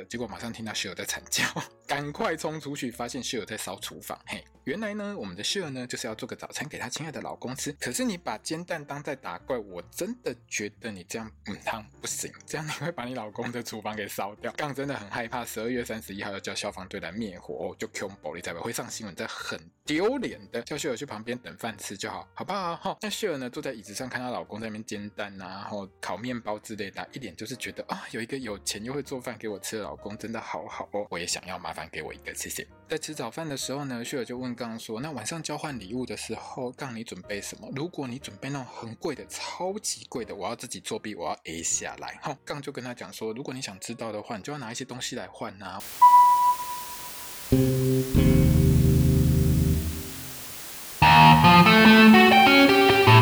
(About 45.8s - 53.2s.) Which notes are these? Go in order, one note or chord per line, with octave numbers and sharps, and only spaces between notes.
B5
C3
F1 D#2 C3
D#2
F3
A3
A3
F#4
G5
C#4
G4
G4
A2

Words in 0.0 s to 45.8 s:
结果马上听到秀儿在惨叫，赶快冲出去，发现秀儿在烧厨房。嘿，原来呢，我们的秀儿呢，就是要做个早餐给她亲爱的老公吃。可是你把煎蛋当在打怪，我真的觉得你这样嗯，汤不行，这样。你会把你老公的厨房给烧掉。杠真的很害怕，十二月三十一号要叫消防队来灭火哦，就 Q 宝利在会上新闻，这很丢脸的。叫秀儿去旁边等饭吃就好，好不好？哈，那秀儿呢，坐在椅子上看她老公在那边煎蛋啊，然后烤面包之类的，一脸就是觉得啊，有一个有钱又会做饭给我吃的老公，真的好好哦。我也想要，麻烦给我一个，谢谢。在吃早饭的时候呢，秀儿就问杠说：“那晚上交换礼物的时候，杠你准备什么？如果你准备那种很贵的、超级贵的，我要自己作弊，我要 A 下来。”哈，就跟他讲说：“如果你想知道的话，你就要拿一些东西来换啊。